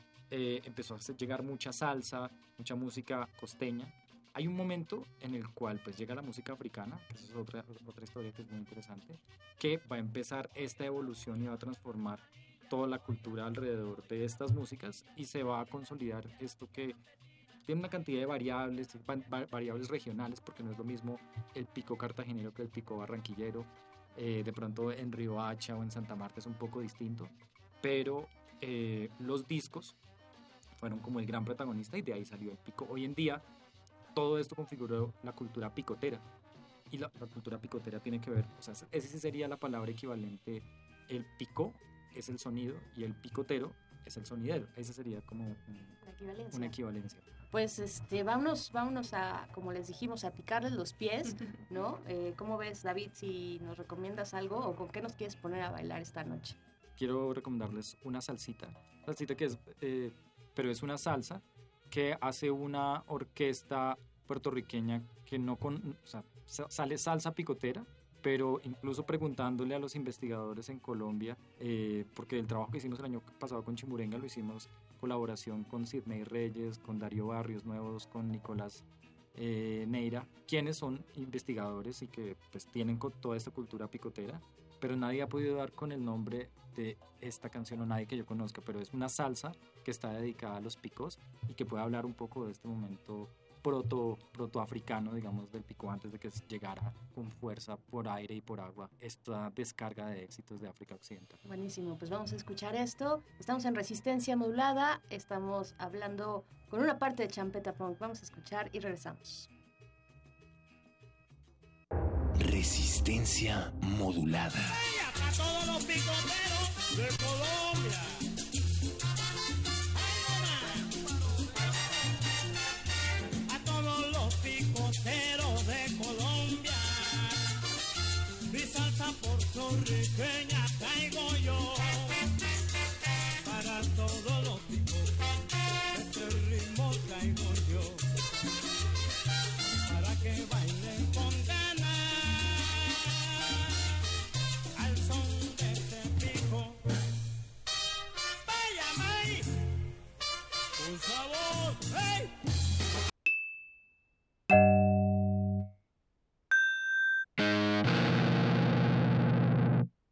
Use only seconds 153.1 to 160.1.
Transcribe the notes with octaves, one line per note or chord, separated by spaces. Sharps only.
E7
G2 G3 D#5 F#5 E7
G6
G#3 D#4
B2 D3 E3 F3 A#3